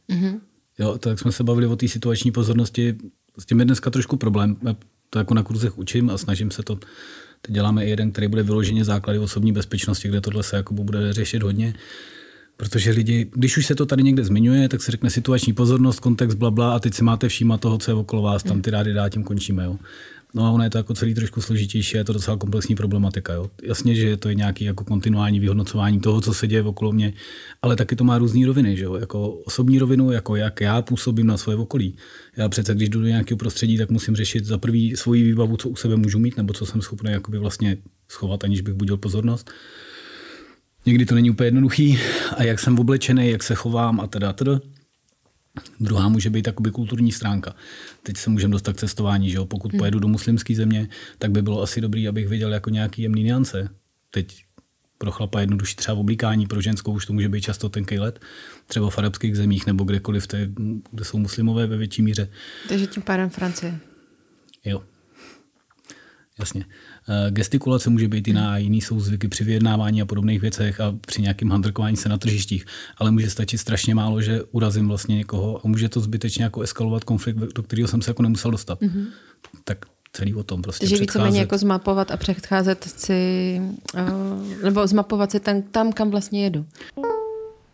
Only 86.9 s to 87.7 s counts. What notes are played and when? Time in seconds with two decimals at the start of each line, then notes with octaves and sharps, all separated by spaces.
86.97 C#4
87.03 A#4
87.10 A4